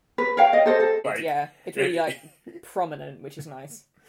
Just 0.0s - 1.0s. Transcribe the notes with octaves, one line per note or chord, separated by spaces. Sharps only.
B4
A#4 C#5 F5 G5
D#5
A4 C5 D#5
A4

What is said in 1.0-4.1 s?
Like, yeah, it's really like prominent, which is nice.